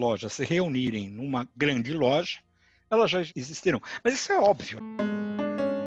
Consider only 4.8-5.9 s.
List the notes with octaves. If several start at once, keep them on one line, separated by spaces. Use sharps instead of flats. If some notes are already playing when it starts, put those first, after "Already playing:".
Already playing: A3
G#3
D4
C#4